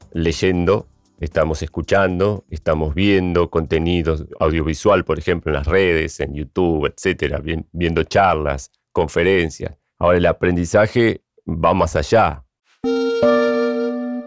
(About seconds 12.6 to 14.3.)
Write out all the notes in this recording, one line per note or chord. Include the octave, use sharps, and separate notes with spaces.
C4 A#4
B3 D5